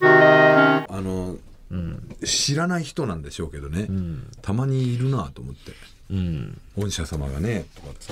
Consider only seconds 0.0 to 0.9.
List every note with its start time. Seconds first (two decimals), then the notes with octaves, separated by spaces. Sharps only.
0.02 C3 D#3 F#4
0.21 D#5
0.56 C#4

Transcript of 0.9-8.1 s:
をあの、知らない人なんでしょうけどね、たまにいるなと思って。うん。御社様がねとかって。